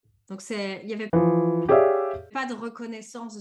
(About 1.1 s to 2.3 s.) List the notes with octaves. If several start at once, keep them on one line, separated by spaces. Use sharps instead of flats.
E3 F3
G4 G#4 C#5 D5 E5 F5